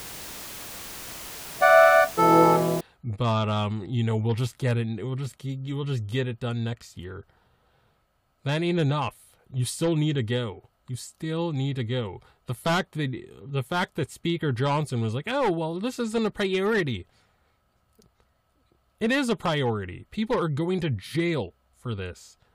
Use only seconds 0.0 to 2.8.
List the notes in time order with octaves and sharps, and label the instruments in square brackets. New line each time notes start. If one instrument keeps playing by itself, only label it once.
[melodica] D5 F#5 [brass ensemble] E5
[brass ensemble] C#2 B2 E3 [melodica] A4